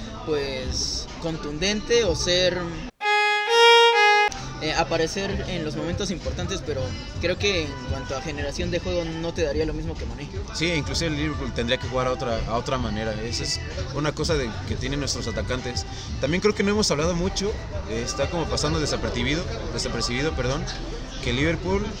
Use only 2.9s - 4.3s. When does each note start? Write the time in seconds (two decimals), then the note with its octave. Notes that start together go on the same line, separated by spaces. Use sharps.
3.02 G#4
3.49 A#4
3.95 G#4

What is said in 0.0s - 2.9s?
pues contundente o ser